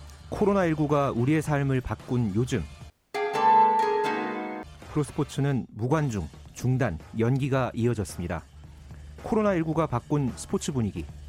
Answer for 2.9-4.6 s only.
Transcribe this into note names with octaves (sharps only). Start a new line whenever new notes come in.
G#4 F5 G5
G#3 A#3 A4 B4
G#4 A#4
G#3 A#3 B3 D#4 F#4